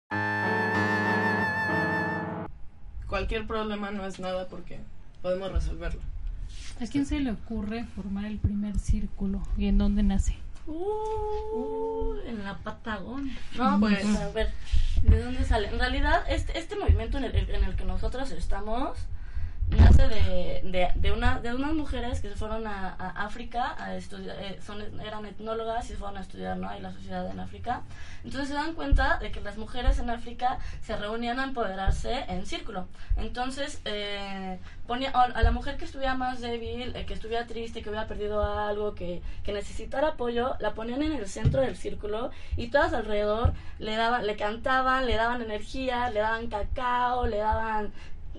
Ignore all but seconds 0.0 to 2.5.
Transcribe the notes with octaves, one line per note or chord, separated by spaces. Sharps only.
G#2 A5
F#3 A3
G#2
F#3 A3
F#1
F#2 E3 A3 D#4
F#1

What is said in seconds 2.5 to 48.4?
cualquier problema no es nada porque podemos resolverlo. ¿A quién se le ocurre formar el primer círculo y en dónde nace? Uh, en la Patagonia. No, pues a ver, ¿de dónde sale? En realidad, este, este movimiento en el, en el que nosotros estamos nace de, de, de, una, de unas mujeres que se fueron a, África a estudiar, eh, son, eran etnólogas y se fueron a estudiar ¿no? ahí la sociedad en África. Entonces se dan cuenta de que las mujeres en África se reunían a empoderarse en círculo. Entonces eh, ponía a la mujer que estuviera más débil, eh, que estuviera triste, que hubiera perdido algo, que, que necesitara apoyo, la ponían en el centro del círculo y todas alrededor le daban, le cantaban, le daban energía, le daban cacao, le daban